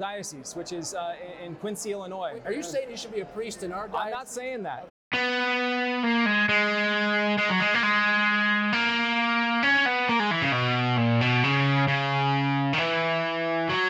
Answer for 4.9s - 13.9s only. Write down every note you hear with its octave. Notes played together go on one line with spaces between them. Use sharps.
B3
A#3
G#3
G#3
G#3
F#3
G#3
A#3
G#3
A#3
C#4
B3
A#3
G#3
E3
C#3
B2
A#2
B2
C#3
C#3
D#3
E3
F#3